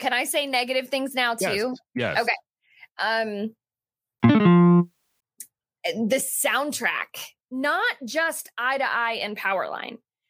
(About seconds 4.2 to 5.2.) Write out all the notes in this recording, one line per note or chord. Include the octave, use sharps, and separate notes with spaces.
A#2
D4
A3
G#3
F3